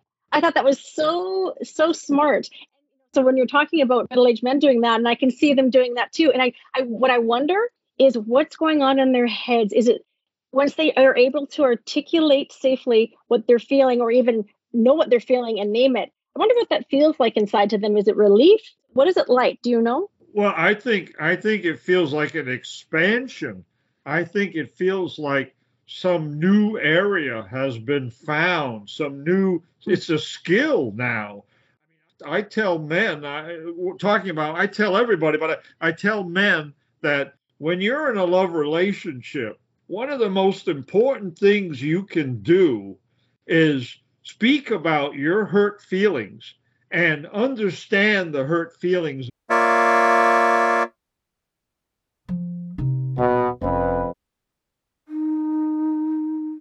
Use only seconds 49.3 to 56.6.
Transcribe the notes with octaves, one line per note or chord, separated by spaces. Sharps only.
A#3 F4 C#5 D5 E5
F3
C3 D#4
D#1 B2 B3
F1 F2 C#4 B4
D#4